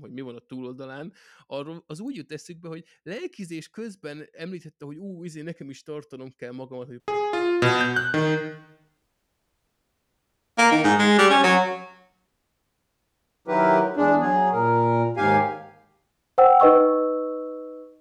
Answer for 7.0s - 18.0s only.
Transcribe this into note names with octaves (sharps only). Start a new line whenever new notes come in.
G#4
F4
B2
G6
F#6
D#3
A#3
D#3
G#2
G#3
G3
C#4
F#3
D#3 F#3 E4 G4 A#4 B4
E2 G#3 D4
F#3 G#4
A#2 A#4
D#2 G#2 G4 F5 G#5
C5 F#5 G5 E6
D#4 B4 D#5 C#6 E6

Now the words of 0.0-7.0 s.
hogy mi van a túloldalán, arról az úgy jut eszükbe, hogy lelkizés közben említette, hogy ú, izé, nekem is tartanom kell magamat,